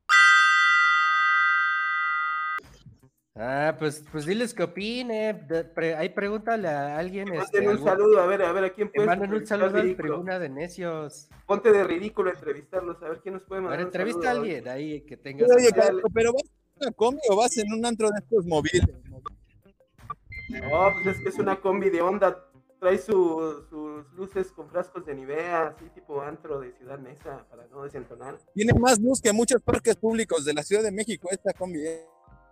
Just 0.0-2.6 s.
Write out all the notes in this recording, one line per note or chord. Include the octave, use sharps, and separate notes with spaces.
D#6 F6 G6 B6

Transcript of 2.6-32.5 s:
Ah, pues, pues diles que opine. de- pre- ahí pregúntale a alguien. este, un algún- saludo, a ver, a ver, ¿a quién que puedes manden un saludo al tribuna de necios. Ponte de ridículo a entrevistarlos, a ver quién nos puede A mandar ver, un entrevista a alguien ahí que tenga. Oye, Calaco, pero vas en una combi o vas en un antro de estos móviles? No, pues es que es una combi de onda. Trae su- sus luces con frascos de Nivea, así tipo antro de Ciudad Mesa, para no desentonar. Tiene más luz que muchos parques públicos de la Ciudad de México esta combi. ¿eh?